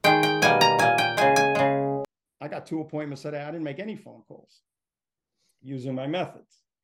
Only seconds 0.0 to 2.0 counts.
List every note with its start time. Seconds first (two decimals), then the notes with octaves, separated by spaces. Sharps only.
0.04 D#3 G#3 G5
0.23 G5
0.42 B2 G3 A#3 G#5
0.61 A#5
0.79 A#2 A#3 G#5
0.98 G5
1.17 C#3 G#3 G#5
1.36 G#5
1.55 C#3 G#3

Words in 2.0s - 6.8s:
I got two appointments today. I didn't make any phone calls using my methods.